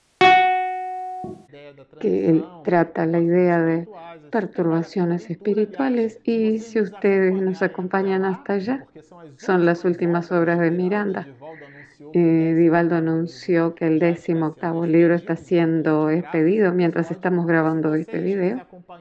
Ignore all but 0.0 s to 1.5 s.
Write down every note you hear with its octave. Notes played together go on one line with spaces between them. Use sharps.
F#4